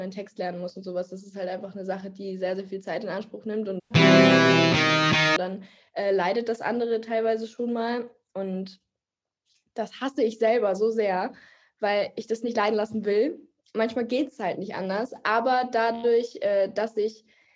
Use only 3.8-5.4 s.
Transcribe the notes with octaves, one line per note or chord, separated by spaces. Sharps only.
B2 E3 G3 C4 E4
D#3
D#3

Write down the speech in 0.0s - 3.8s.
meinen Text lernen muss und sowas. Das ist halt einfach eine Sache, die sehr, sehr viel Zeit in Anspruch nimmt und